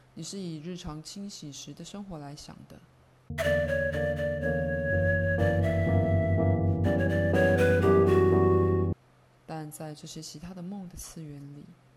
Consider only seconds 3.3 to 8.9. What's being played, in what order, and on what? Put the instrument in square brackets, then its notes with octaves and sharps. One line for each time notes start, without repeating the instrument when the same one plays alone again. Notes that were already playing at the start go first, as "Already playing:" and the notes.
Already playing: [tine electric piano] E2 D3 A#3
[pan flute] E5
[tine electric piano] E2 D3 A#3 [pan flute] D5
[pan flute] C#5
[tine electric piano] E2 D3 A#3 [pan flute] D5
[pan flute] D5
[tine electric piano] E2 D3 A#3 [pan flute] C#5
[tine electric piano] G1 F#2 E3 A#3
[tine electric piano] G1 F#2 E3 A#3 [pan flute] D5
[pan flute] E5
[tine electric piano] G1 F#2 E3 A#3
G1 F#2 E3 A#3
[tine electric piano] F#2 E3 G3 B3 [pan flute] D5
[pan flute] C#5
D5
[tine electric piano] F#2 E3 G3 B3 [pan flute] C#5
[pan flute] B4
[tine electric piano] F#2 E3 G3 B3 [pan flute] G4
[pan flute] F#4
[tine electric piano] F#2 E3 G3 B3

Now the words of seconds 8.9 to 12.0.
但在这些其他的梦的次元里，